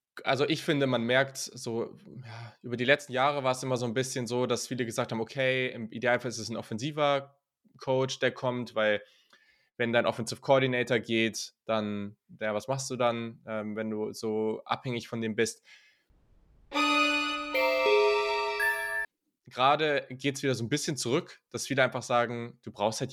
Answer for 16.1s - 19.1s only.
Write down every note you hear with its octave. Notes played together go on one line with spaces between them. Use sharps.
D4 D#6 F#6
C5 E5 A#5 D6 C7 D7
G#4
G#6 A6